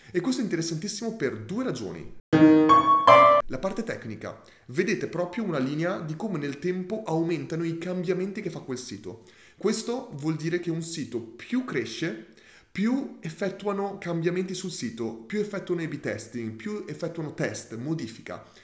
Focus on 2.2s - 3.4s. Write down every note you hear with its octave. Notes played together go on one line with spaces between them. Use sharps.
D#3
C#6
D5 E5 C6